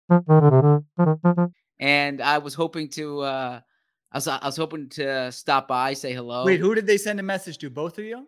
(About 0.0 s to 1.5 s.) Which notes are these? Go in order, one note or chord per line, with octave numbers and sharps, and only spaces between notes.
F3
D#3
D3
C3
D3
F3
D#3
F3
F3